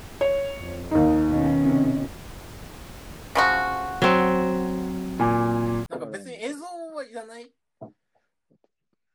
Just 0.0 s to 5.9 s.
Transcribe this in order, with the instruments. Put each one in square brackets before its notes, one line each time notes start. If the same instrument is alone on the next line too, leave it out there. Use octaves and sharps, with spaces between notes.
[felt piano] C#5
[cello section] F2
[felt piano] D#2 D#4
[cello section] B2 D#3 C#4
[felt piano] C3
[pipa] C#3 F3 F#4
[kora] F#3 C4
[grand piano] A#2 G#5 D6